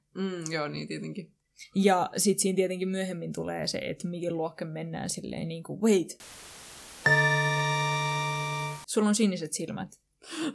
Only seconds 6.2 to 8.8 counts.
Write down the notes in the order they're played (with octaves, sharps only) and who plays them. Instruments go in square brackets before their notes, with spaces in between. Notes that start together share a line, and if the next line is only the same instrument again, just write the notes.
[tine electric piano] D3 A4 D#5 [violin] A#5 D6 [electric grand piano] A6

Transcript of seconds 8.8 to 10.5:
sulla on siniset silmät.